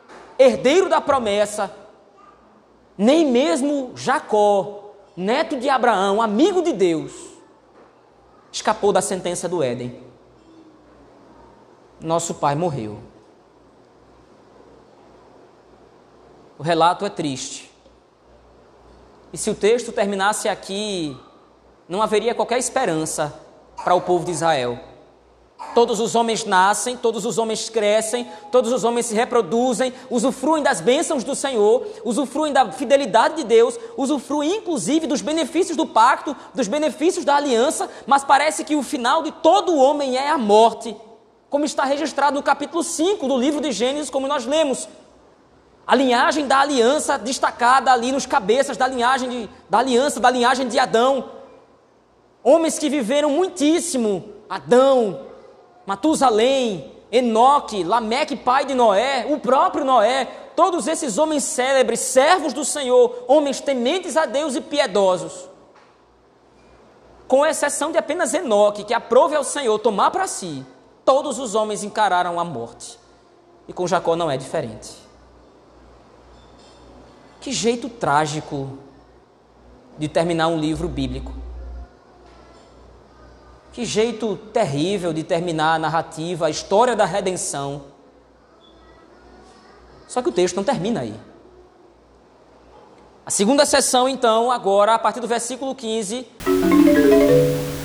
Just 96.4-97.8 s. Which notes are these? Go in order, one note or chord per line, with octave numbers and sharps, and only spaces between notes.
C#4 F#4
F#3 E4
D4
C#4 E4
D5
C#4 A4
G#4
C#4 E5
D5
D3 B4